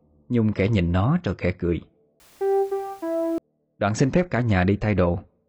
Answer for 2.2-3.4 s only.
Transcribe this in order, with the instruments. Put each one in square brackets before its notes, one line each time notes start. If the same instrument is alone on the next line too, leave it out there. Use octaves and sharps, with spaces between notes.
[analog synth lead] G4
G4
E4